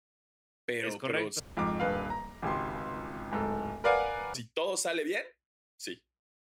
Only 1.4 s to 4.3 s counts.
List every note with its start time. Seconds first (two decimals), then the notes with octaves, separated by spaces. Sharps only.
1.57 F2 G#2 D6
1.80 D#1 G2 B4 F5
2.10 A#5
2.42 G#1 C#2 G4 C6
3.31 D1 G#2 A4
3.84 A#4 B4 D5 F5 F#5 G#5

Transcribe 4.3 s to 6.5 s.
si todo sale bien, sí.